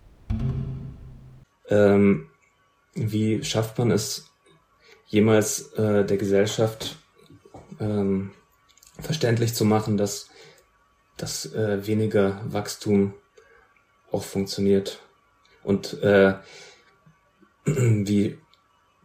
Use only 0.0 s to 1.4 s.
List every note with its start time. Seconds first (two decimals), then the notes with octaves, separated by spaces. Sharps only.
0.30 A2
0.39 C3
0.49 E2
0.59 C3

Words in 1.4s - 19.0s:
Ähm, wie schafft man es jemals äh, der Gesellschaft ähm, verständlich zu machen, dass, dass äh, weniger Wachstum auch funktioniert. Und äh, wie,